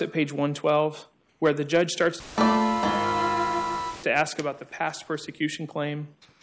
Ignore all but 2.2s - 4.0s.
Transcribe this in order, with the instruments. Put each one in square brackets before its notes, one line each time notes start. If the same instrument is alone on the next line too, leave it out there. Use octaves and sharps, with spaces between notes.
[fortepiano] A3 [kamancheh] F4 [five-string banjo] A4 D5 [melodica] B5 E6
[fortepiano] G#2 [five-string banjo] D#3